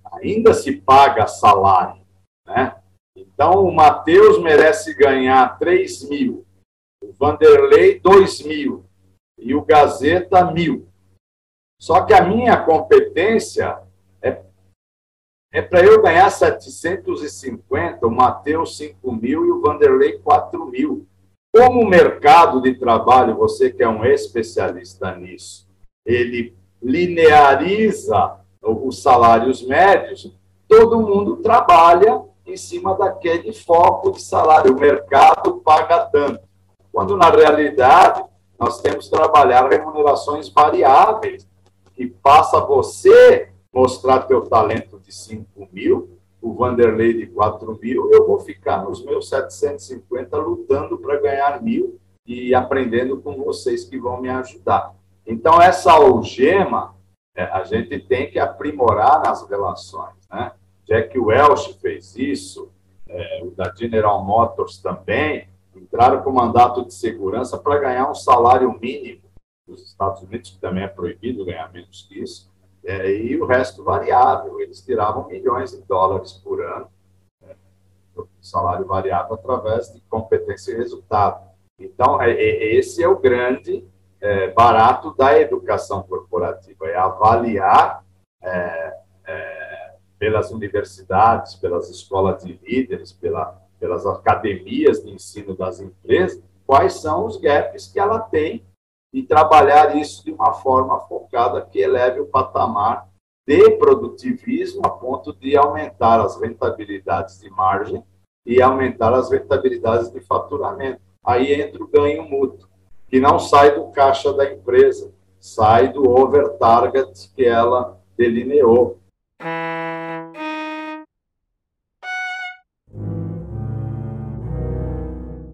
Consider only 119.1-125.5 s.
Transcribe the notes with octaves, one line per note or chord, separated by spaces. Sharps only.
E3
D#4
F#5
G#1 E3 F3
C#2 A2
B1 F2 B2 D#3 E3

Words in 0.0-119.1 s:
Ainda se paga salário. Né? Então, o Matheus merece ganhar 3 mil, o Vanderlei 2 mil e o Gazeta mil. Só que a minha competência é para eu ganhar 750, o Matheus 5 mil e o Vanderlei 4 mil. Como o mercado de trabalho, você que é um especialista nisso, ele lineariza os salários médios, todo mundo trabalha em cima daquele foco de salário. O mercado paga tanto. Quando, na realidade, nós temos que trabalhar remunerações variáveis, que faça você mostrar teu talento de 5 mil, o Vanderlei de 4 mil, eu vou ficar nos meus 750 lutando para ganhar mil e aprendendo com vocês que vão me ajudar. Então, essa algema, é, a gente tem que aprimorar nas relações. Né? Jack Welch fez isso, é, o da General Motors também, entraram com mandato de segurança para ganhar um salário mínimo nos Estados Unidos, que também é proibido ganhar menos que isso, é, e o resto variável. Eles tiravam milhões de dólares por ano, né, salário variável através de competência e resultado. Então, é, é, esse é o grande é, barato da educação corporativa, é avaliar é, é, pelas universidades, pelas escolas de líderes, pela, pelas academias de ensino das empresas, quais são os gaps que ela tem e trabalhar isso de uma forma focada que eleve o patamar de produtivismo a ponto de aumentar as rentabilidades de margem e aumentar as rentabilidades de faturamento. Aí entra o ganho mútuo, que não sai do caixa da empresa, sai do over target que ela delineou.